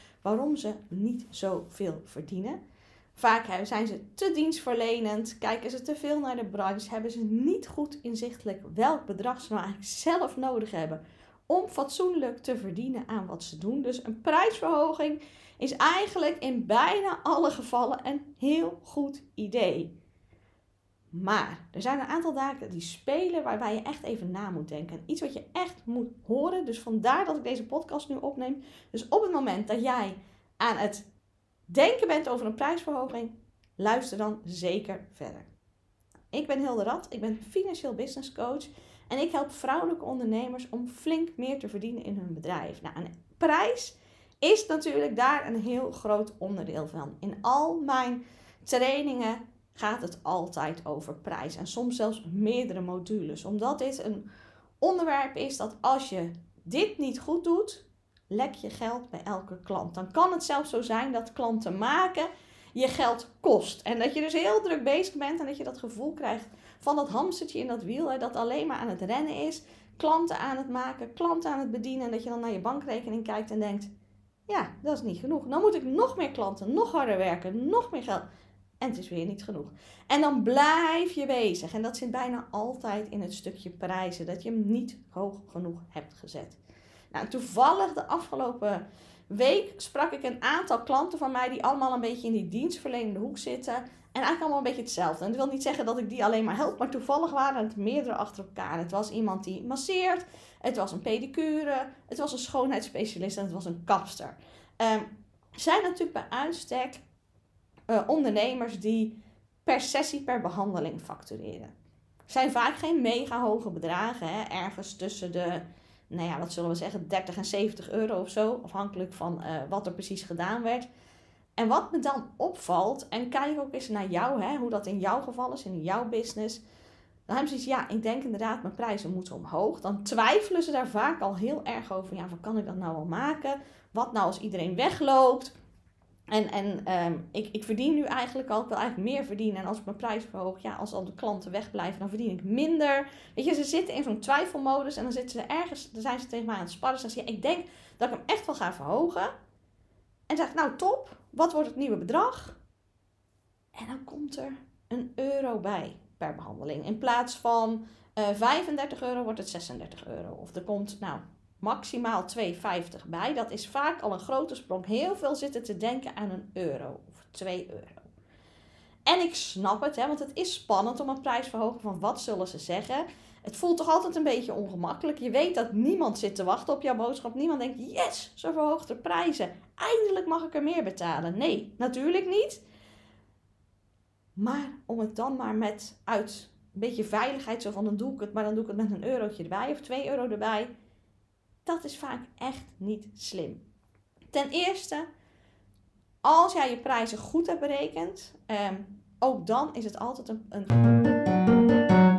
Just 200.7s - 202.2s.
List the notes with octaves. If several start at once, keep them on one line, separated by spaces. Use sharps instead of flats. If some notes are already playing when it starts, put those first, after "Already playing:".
Already playing: A#2
A#3
D4
F#3
A#3
D4
F#3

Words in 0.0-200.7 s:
waarom ze niet zoveel verdienen. Vaak zijn ze te dienstverlenend, kijken ze te veel naar de branche, hebben ze niet goed inzichtelijk welk bedrag ze nou eigenlijk zelf nodig hebben om fatsoenlijk te verdienen aan wat ze doen. Dus een prijsverhoging is eigenlijk in bijna alle gevallen een heel goed idee. Maar er zijn een aantal dagen die spelen waarbij je echt even na moet denken. Iets wat je echt moet horen. Dus vandaar dat ik deze podcast nu opneem. Dus op het moment dat jij aan het denken bent over een prijsverhoging, luister dan zeker verder. Ik ben Hilde Rad, ik ben financieel business coach en ik help vrouwelijke ondernemers om flink meer te verdienen in hun bedrijf. Nou, een prijs is natuurlijk daar een heel groot onderdeel van. In al mijn trainingen gaat het altijd over prijs en soms zelfs meerdere modules, omdat dit een onderwerp is dat als je dit niet goed doet, lek je geld bij elke klant. Dan kan het zelfs zo zijn dat klanten maken je geld kost. En dat je dus heel druk bezig bent en dat je dat gevoel krijgt van dat hamstertje in dat wiel, hè, dat alleen maar aan het rennen is, klanten aan het maken, klanten aan het bedienen. En dat je dan naar je bankrekening kijkt en denkt: ja, dat is niet genoeg. Dan moet ik nog meer klanten, nog harder werken, nog meer geld. En het is weer niet genoeg. En dan blijf je bezig. En dat zit bijna altijd in het stukje prijzen. Dat je hem niet hoog genoeg hebt gezet. Nou, toevallig de afgelopen week sprak ik een aantal klanten van mij die allemaal een beetje in die dienstverlenende hoek zitten. En eigenlijk allemaal een beetje hetzelfde. En dat wil niet zeggen dat ik die alleen maar help, maar toevallig waren het meerdere achter elkaar. Het was iemand die masseert, het was een pedicure, het was een schoonheidsspecialist en het was een kapster. Um, zijn natuurlijk bij uitstek uh, ondernemers die per sessie, per behandeling factureren. Zijn vaak geen mega hoge bedragen, hè? ergens tussen de nou ja, wat zullen we zeggen, 30 en 70 euro of zo, afhankelijk van uh, wat er precies gedaan werd. En wat me dan opvalt, en kijk ook eens naar jou, hè, hoe dat in jouw geval is, in jouw business. Dan hebben ze ja, ik denk inderdaad, mijn prijzen moeten omhoog. Dan twijfelen ze daar vaak al heel erg over. Ja, wat kan ik dat nou wel maken? Wat nou als iedereen wegloopt? En, en ehm, ik, ik verdien nu eigenlijk al, ik wil eigenlijk meer verdienen. En als ik mijn prijs verhoog, ja, als al de klanten wegblijven, dan verdien ik minder. Weet je, ze zitten in zo'n twijfelmodus en dan zitten ze ergens, dan zijn ze tegen mij aan het sparren. Ze zeggen, ja, ik denk dat ik hem echt wel ga verhogen. En zeg nou top, wat wordt het nieuwe bedrag? En dan komt er een euro bij per behandeling. In plaats van uh, eh, 35 euro wordt het 36 euro. Of er komt, nou, maximaal 2,50 bij. Dat is vaak al een grote sprong. Heel veel zitten te denken aan een euro of 2 euro. En ik snap het, hè, want het is spannend om een prijsverhoging van wat zullen ze zeggen. Het voelt toch altijd een beetje ongemakkelijk. Je weet dat niemand zit te wachten op jouw boodschap. Niemand denkt, yes, ze verhoogt de prijzen. Eindelijk mag ik er meer betalen. Nee, natuurlijk niet. Maar om het dan maar met uit een beetje veiligheid, zo van dan doe ik het, maar dan doe ik het met een eurotje erbij of 2 euro erbij dat is vaak echt niet slim. Ten eerste, als jij je prijzen goed hebt berekend, um, ook dan is het altijd een, een